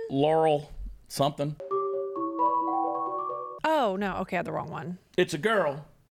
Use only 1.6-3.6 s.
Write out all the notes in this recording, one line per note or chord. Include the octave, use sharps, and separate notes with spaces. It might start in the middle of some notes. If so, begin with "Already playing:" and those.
Already playing: G4 C#5
G4 D6
C#5
E4 C#6
B4 D5 B5 C#6
B5
E4
F#5
G5
B4 D5
C#6
F#4 C#6
D6
B4 D5 D6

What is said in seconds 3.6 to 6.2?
Oh, no. Okay, I had the wrong one. It's a girl.